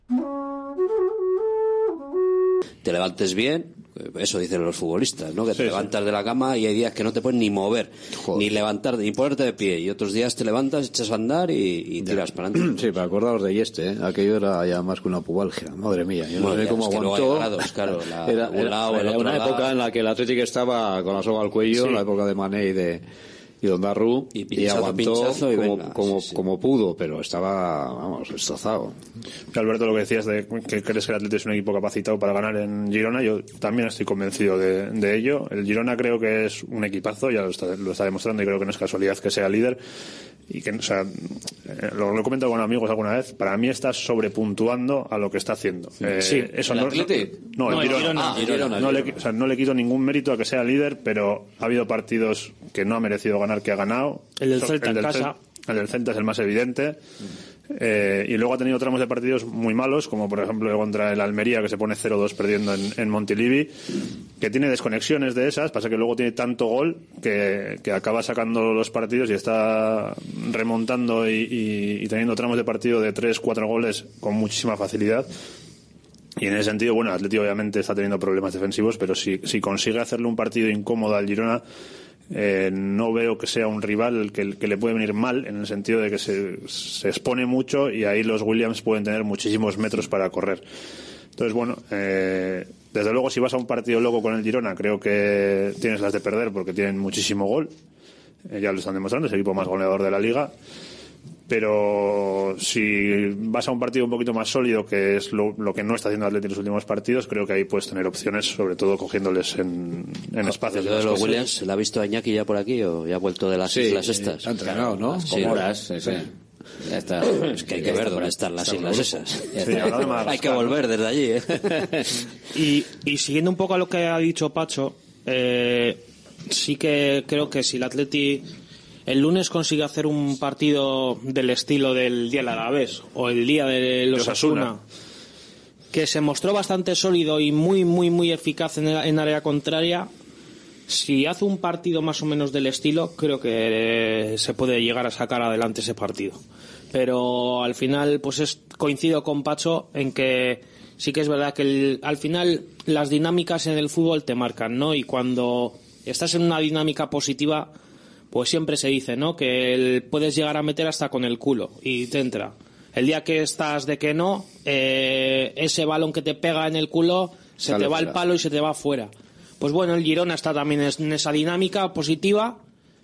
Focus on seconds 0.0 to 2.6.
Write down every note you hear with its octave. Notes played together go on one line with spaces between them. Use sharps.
B3
E4
C#4
F#4
A4
F#4
A4
F#4
A4
E4
C#4
F#4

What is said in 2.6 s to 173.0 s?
te levantes bien, eh, eso dicen los futbolistas, ¿no? Que te sí. levantas de la cama y hay días que no te puedes ni mover, ni levantar, ni ponerte de pie, y otros días te levantas, echas a andar y, y tiras para adelante. Sí, para acordaros de Yeste, ¿eh? aquello era ya más que una pubalgia, madre mía, yo no Bueno, sé cómo aguantó. grados, claro, la- era lado, una lado. época en la que el Atlético estaba con la soga al cuello, Sí. la época de Mané y de y Don Darru, y, pinchazo, aguantó y como, venga, como, sí, sí. como pudo, pero estaba, vamos, destrozado. Alberto, lo que decías de que crees que el Atlético es un equipo capacitado para ganar en Girona, yo también estoy convencido de, de ello. El Girona creo que es un equipazo, ya lo está, lo está demostrando y creo que no es casualidad que sea líder. Y que, o sea, eh, lo, lo he comentado con amigos alguna vez, para mí está sobrepuntuando a lo que está haciendo. Eh, Sí. eso ¿El no, no, No, el el Girona. Girona. Ah, Girona, No, le, Girona. o sea, no le quito ningún mérito a que sea líder, pero ha habido partidos que no ha merecido ganar que ha ganado. El del So- Celta en del casa. Cel- el del Celta es el más evidente. Eh, y luego ha tenido tramos de partidos muy malos, como por ejemplo contra el Almería, que se pone 0-2 perdiendo en, Montilivi, que tiene desconexiones de esas, pasa que luego tiene tanto gol que, que acaba sacando los partidos y está remontando y, y- teniendo tramos de partido de 3-4 goles con muchísima facilidad. Y en ese sentido, bueno, el Atlético obviamente está teniendo problemas defensivos, pero si, si consigue hacerle un partido incómodo al Girona, eh, no veo que sea un rival que, le puede venir mal, en el sentido de que se, se expone mucho y ahí los Williams pueden tener muchísimos metros para correr. Entonces, bueno, eh, desde luego si vas a un partido loco con el Girona, creo que tienes las de perder porque tienen muchísimo gol. Eh, ya lo están demostrando, es el equipo más goleador de la liga. Pero si vas a un partido un poquito más sólido, que es lo, lo que no está haciendo Atleti en los últimos partidos, creo que ahí puedes tener opciones, sobre todo cogiéndos en, en espacios. Lo de los Williams, ¿la ha visto a Iñaki ya por aquí o ya ha vuelto de las Sí, islas estas? ha entrenado, ¿no? Sí, Comoras, sí, sí. Ya está. Es que hay que ver dónde están las islas esas. Hay que volver desde allí, ¿eh? Y, y siguiendo un poco a lo que ha dicho Pacho, eh, sí que creo que si el Atleti el lunes consigue hacer un partido del estilo del día del Alavés o el día de los. Asuna, que se mostró bastante sólido y muy, muy, muy eficaz en, en área contraria, si hace un partido más o menos del estilo, creo que eh, se puede llegar a sacar adelante ese partido. Pero al final, pues es, coincido con Pacho en que sí que es verdad que el- al final las dinámicas en el fútbol te marcan, ¿no? Y cuando estás en una dinámica positiva, pues siempre se dice, ¿no? Que el- puedes llegar a meter hasta con el culo y te entra. El día que estás de que no, eh, ese balón que te pega en el culo se Sale te va fuera. el palo y se te va afuera. Pues bueno, el Girona está también en esa dinámica positiva